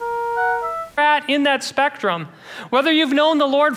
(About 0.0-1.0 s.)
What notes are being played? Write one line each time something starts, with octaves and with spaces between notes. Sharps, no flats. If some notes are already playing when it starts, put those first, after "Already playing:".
A#4
F#5
E5